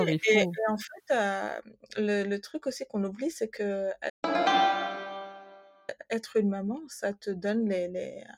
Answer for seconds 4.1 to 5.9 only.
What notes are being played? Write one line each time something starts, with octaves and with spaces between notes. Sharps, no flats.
E4
F4
G3 G4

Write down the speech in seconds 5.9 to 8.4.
être une maman, ça te donne les, les